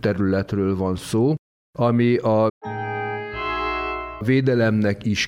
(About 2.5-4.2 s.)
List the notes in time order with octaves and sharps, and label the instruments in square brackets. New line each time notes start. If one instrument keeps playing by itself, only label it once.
[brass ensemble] C#2 D#4 G5 [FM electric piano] A2 A3 A#5 [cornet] G#4
[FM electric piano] A#1 [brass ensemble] D#4 F#4 [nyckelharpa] E5 C6